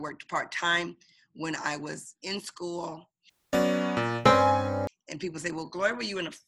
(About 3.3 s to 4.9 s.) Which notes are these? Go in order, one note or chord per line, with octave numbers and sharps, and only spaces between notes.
F#3 B3 C#4 D5
A#2
G2 C4 C#4 G#5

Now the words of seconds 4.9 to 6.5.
And people say, Well, Gloria, were you in a